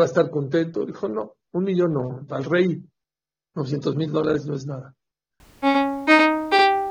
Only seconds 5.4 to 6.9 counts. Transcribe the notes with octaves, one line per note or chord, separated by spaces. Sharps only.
C#4
D#4
G4